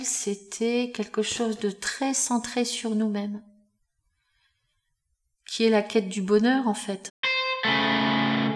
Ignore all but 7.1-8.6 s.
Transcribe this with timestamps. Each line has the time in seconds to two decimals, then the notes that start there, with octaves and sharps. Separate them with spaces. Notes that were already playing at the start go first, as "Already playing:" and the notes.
7.24 C5
7.65 C#3 A3